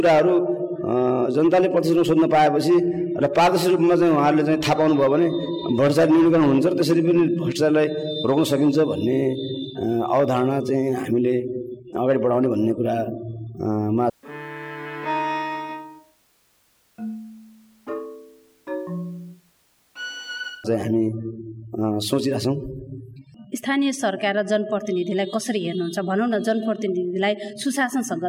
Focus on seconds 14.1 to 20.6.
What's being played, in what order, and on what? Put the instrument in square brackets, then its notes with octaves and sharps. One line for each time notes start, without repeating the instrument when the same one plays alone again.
[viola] D3 E4
[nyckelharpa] D#4
[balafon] A3
C4 E4 G#4 A4 D5 C#6
D#4 F#4 C#5 A#5
F3
[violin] F#6